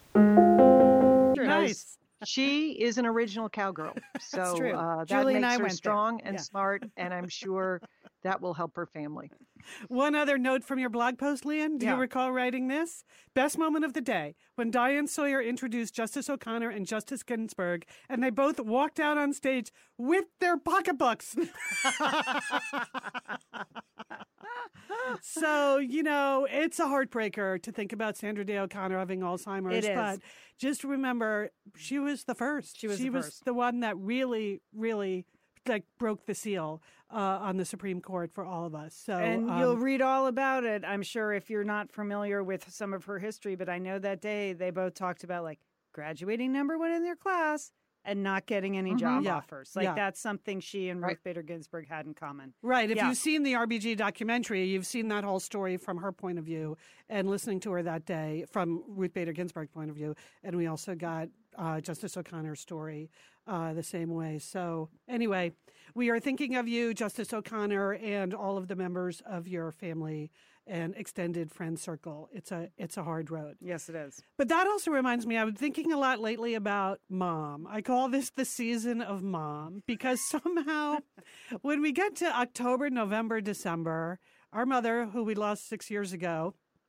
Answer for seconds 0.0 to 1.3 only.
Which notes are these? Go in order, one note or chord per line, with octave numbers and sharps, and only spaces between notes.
G#3
F4
C4
C4
C4